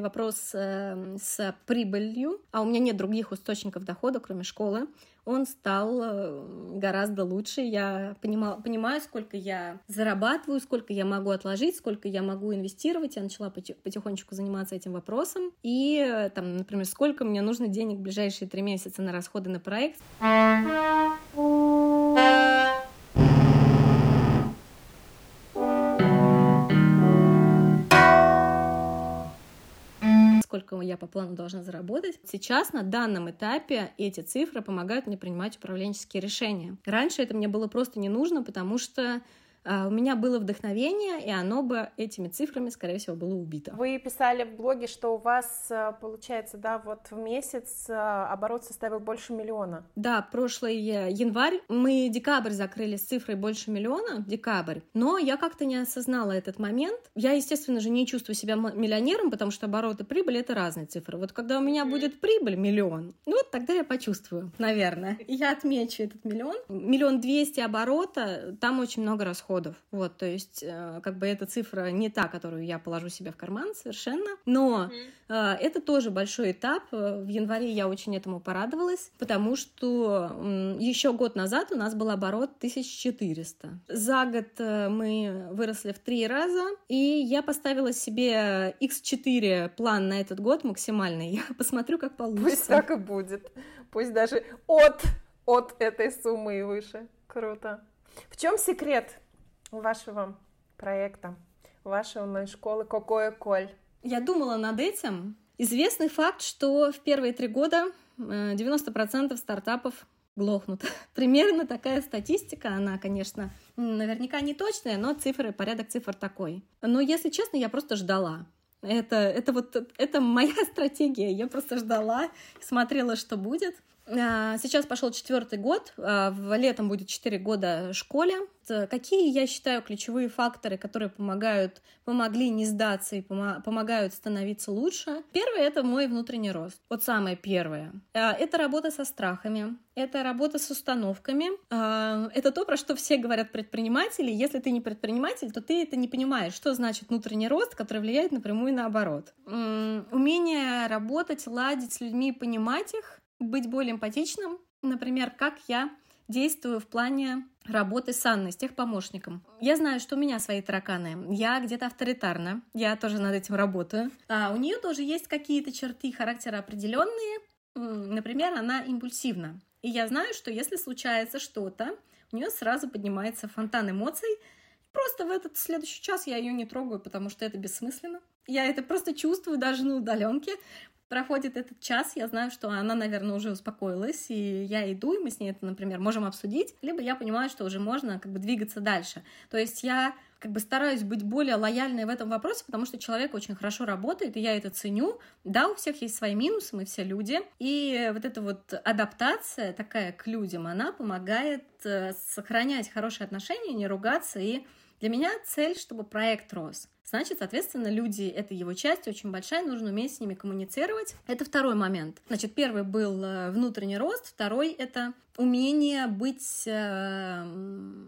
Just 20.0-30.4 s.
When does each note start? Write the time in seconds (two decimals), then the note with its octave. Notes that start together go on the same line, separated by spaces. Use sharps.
20.22 A3
20.65 D#4
21.36 D4
22.17 C4
23.16 D1 D2 C3
25.56 B3 D4 G4
25.99 D2 B2 F#3 G3
26.70 A#2 D#3 G3
26.99 A2 F#4
27.91 E2 F#4
30.02 A3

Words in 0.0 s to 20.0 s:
вопрос э, с прибылью, а у меня нет других источников дохода, кроме школы, он стал э, гораздо лучше. Я понимала, понимаю, сколько я зарабатываю, сколько я могу отложить, сколько я могу инвестировать. Я начала потихонечку заниматься этим вопросом. И, там, например, сколько мне нужно денег в ближайшие три месяца на расходы на проект,